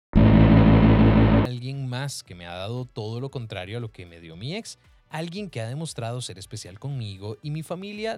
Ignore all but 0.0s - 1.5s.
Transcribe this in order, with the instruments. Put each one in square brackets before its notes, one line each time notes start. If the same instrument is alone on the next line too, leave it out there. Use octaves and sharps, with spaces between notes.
[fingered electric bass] A1 G#2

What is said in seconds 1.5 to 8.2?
alguien más que me ha dado todo lo contrario a lo que me dio mi ex, alguien que ha demostrado ser especial conmigo y mi familia